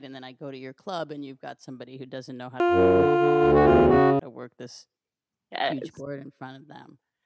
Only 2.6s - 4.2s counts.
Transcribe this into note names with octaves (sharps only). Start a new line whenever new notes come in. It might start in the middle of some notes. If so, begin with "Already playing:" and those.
Already playing: F4
F#2
D3
D3
D2
F#4
E2 F4
C#3 F#4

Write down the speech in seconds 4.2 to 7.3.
to work this huge board in front of them.